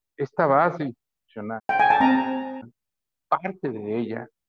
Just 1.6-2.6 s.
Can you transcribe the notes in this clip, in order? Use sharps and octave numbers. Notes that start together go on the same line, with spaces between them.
G5
G#5
A5
C4 A#5